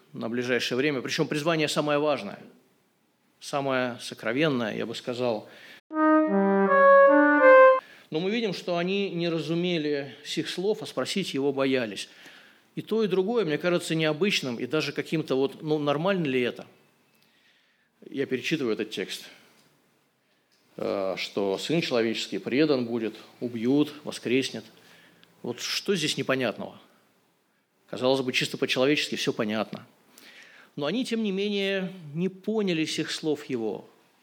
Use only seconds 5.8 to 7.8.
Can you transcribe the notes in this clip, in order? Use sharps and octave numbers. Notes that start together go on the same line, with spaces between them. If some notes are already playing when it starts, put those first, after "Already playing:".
D#4
G3
C#5
D4
C5